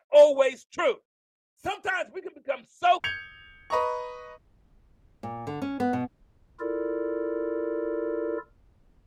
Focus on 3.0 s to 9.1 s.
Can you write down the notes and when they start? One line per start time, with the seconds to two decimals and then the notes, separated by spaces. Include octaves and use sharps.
3.04 G6 G#6 C#7 F7
3.70 B4 D#5 A#5 C#6
5.23 A#2
5.47 D3
5.62 C#4
5.80 B3
5.93 B2
6.60 E4 F4 A4 A#4 D5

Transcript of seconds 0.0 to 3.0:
always true. Sometimes we can become so